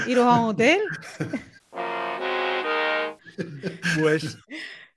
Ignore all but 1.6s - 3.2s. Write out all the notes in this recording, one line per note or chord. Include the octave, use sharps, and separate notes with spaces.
F#2 C#3 F3 A#3
F2 C#3 G#3 C4 F#4
D#2 D#3 G#3 D#4 A#4